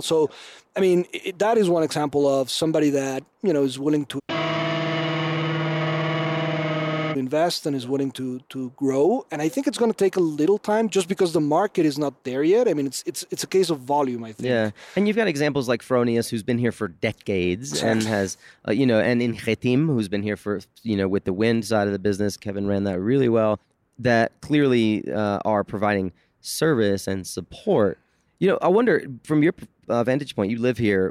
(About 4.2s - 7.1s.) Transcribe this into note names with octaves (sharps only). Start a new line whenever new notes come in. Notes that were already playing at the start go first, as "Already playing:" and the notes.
D#3 E4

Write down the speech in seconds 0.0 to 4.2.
So, I mean, it, that is one example of somebody that you know is willing to